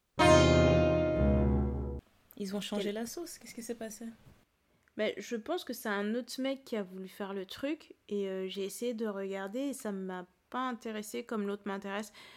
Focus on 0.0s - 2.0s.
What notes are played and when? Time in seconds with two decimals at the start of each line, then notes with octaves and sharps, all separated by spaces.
0.19 E2 C3 D#4 F4
1.16 C#2 B2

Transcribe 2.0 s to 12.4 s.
Ils ont changé la sauce. Qu'est-ce qui s'est passé? Ben, je pense que c'est un autre mec qui a voulu faire le truc et euh, j'ai essayé de regarder et ça m'a pas intéressé comme l'autre m'intéresse.